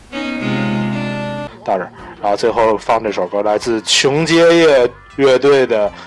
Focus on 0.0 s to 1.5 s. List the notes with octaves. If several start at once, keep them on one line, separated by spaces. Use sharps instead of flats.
B3 C#4 D#4
C3 G#3 F4
D4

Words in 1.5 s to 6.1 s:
到这儿，然后最后放这首歌，来自琼街乐乐队的